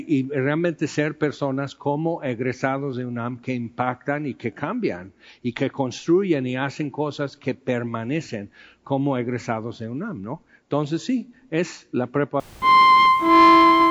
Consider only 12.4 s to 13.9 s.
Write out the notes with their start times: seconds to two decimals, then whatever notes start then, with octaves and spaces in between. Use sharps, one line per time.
12.65 C6
13.23 E4 C6